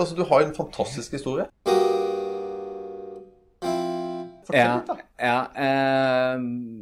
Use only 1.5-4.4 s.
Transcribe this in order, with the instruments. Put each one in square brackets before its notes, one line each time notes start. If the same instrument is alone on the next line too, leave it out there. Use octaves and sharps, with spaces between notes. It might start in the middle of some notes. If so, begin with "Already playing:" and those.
[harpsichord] G2 A#3 F#4 G4 A#5 D#6
F3 C4 E4